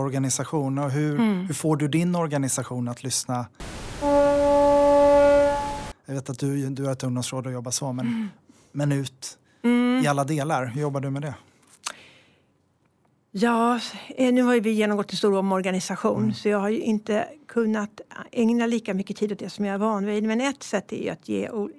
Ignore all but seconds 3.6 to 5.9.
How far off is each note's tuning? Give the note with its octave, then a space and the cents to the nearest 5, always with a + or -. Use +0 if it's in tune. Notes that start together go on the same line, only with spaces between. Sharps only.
D4 -45